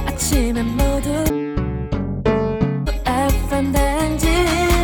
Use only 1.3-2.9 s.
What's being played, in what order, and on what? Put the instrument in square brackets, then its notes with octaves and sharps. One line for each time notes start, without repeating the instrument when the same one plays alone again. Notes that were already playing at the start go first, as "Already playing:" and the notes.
Already playing: [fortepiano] D3
[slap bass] C#2 B2 F#3
F#1 F#2 C#3 G3
[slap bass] F#1 F#2 C#3 G3 [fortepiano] A3
[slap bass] C#3 F#3 B3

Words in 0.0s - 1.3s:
아침엔 모두